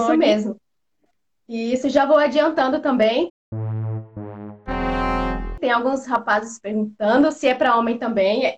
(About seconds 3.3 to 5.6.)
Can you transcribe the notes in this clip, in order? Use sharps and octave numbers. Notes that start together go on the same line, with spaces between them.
A2
G#2
E1 F#3 G#3 C4